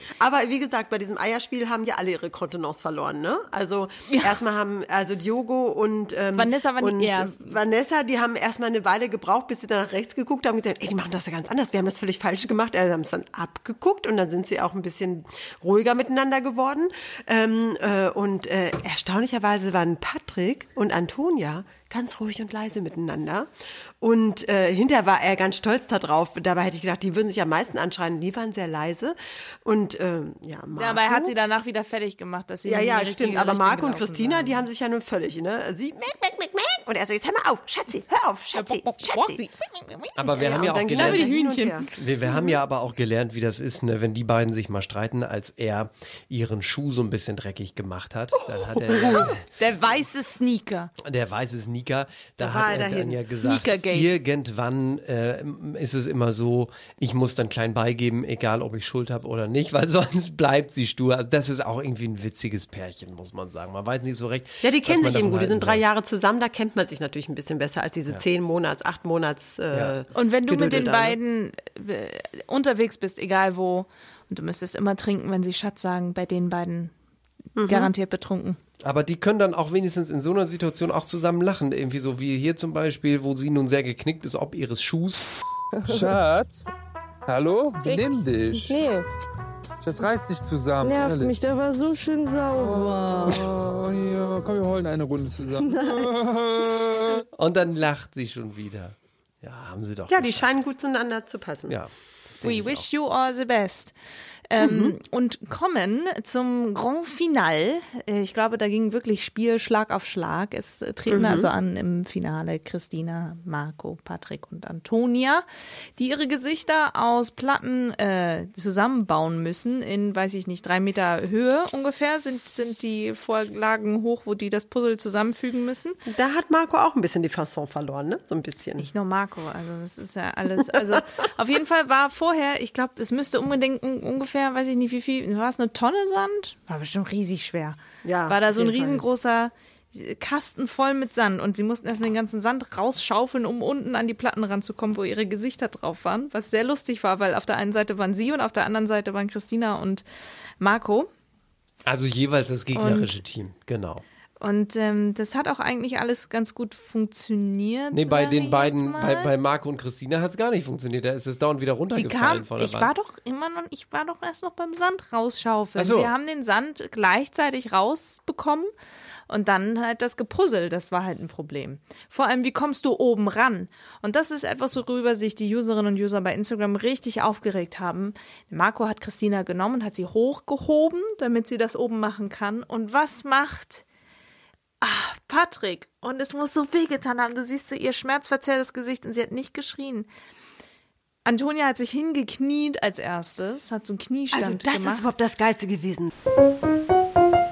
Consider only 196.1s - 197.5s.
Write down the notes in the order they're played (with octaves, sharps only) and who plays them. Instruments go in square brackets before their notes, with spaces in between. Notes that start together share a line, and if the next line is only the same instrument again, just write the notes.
[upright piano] C5
C#4 C#5
D#4 D#5
F#4 F#5
F4 F5
F5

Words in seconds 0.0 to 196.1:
Aber wie gesagt, bei diesem Eierspiel haben ja alle ihre Kontenance verloren, ne? Also erstmal haben, also Diogo und ähm, Vanessa waren die und, Ersten. äh, Vanessa, die haben erstmal eine Weile gebraucht, bis sie dann nach rechts geguckt haben und gesagt, ey, die machen das ja ganz anders. Wir haben das völlig falsch gemacht. Also haben es dann abgeguckt und dann sind sie auch ein bisschen ruhiger miteinander geworden. Ähm, äh, und äh, erstaunlicherweise waren Patrick und Antonia ganz ruhig und leise miteinander. Und äh, hinterher war er ganz stolz darauf. Dabei hätte ich gedacht, die würden sich am meisten anschreien. Die waren sehr leise. Und ähm, ja, Marco. Dabei hat sie danach wieder fertig gemacht, dass sie Ja, ja, die stimmt. Aber Marco und Christina, waren. die haben sich ja nun völlig, ne? Sie, meck, meck, meck, meck. Und er so, jetzt hör mal auf, Schatzi, hör auf, Schatzi, Schatzi. Aber wir Ja, haben ja auch gelernt, und her. wir, wir haben ja aber auch gelernt, wie das ist, ne, wenn die beiden sich mal streiten, als er ihren Schuh so ein bisschen dreckig gemacht hat. Dann hat er Der weiße Sneaker. der weiße Sneaker, da Da hat er er dahin. dann ja gesagt, Sneakergate. Irgendwann äh, ist es immer so, ich muss dann klein beigeben, egal ob ich Schuld habe oder nicht, weil sonst bleibt sie stur. Also das ist auch irgendwie ein witziges Pärchen, muss man sagen. Man weiß nicht so recht. Ja, die kennen sich eben gut. Die sind drei. Jahre zusammen, da kennt man sich natürlich ein bisschen besser als diese Ja. zehn Monats, acht Monats. Äh, Und wenn du mit den beiden äh, unterwegs bist, egal wo, und du müsstest immer trinken, wenn sie Schatz sagen, bei den beiden Mhm. garantiert betrunken. Aber die können dann auch wenigstens in so einer Situation auch zusammen lachen. Irgendwie so wie hier zum Beispiel, wo sie nun sehr geknickt ist, ob ihres Schuhs. Schatz, hallo? Benimm dich. Nee, Schatz, reiß dich zusammen. nervt ehrlich. mich, der war so schön sauber. Oh, ja, komm, wir holen eine Runde zusammen. Und dann lacht sie schon wieder. Ja, haben sie doch. Ja, die scheinen gut zueinander zu passen. Ja. We wish you all the best. Ähm, Und kommen zum Grand Finale. Äh, Ich glaube, da ging wirklich Spiel Schlag auf Schlag. Es treten Mhm. also an im Finale Christina, Marco, Patrick und Antonia, die ihre Gesichter aus Platten äh, zusammenbauen müssen in, weiß ich nicht, drei Meter Höhe ungefähr sind, sind die Vorlagen hoch, wo die das Puzzle zusammenfügen müssen. Da hat Marco auch ein bisschen die Fasson verloren, ne? So ein bisschen. Nicht nur Marco, also das ist ja alles. Also auf jeden Fall war vorher, ich glaube, es müsste unbedingt un- ungefähr, weiß ich nicht wie viel, war es eine Tonne Sand? War bestimmt riesig schwer. Ja, War da so ein riesengroßer Kasten voll mit Sand und sie mussten erstmal den ganzen Sand rausschaufeln, um unten an die Platten ranzukommen, wo ihre Gesichter drauf waren, was sehr lustig war, weil auf der einen Seite waren sie und auf der anderen Seite waren Christina und Marco. Also jeweils das gegnerische Team, genau. Und ähm, das hat auch eigentlich alles ganz gut funktioniert. Nee, bei den beiden, bei, bei Marco und Christina hat es gar nicht funktioniert. Da ist es dauernd wieder Die runtergefallen kam, von der ich Wand. war doch immer noch, ich war doch erst noch beim Sand rausschaufeln. So. Wir haben den Sand gleichzeitig rausbekommen und dann halt das gepuzzelt. Das war halt ein Problem. Vor allem, wie kommst du oben ran? Und das ist etwas, worüber sich die Userinnen und User bei Instagram richtig aufgeregt haben. Marco hat Christina genommen und hat sie hochgehoben, damit sie das oben machen kann. Und was macht Ah, Patrick, und es muss so wehgetan haben. Du siehst so ihr schmerzverzerrtes Gesicht und sie hat nicht geschrien. Antonia hat sich hingekniet als erstes, hat so einen Kniestand Also das gemacht. ist überhaupt das Geilste gewesen.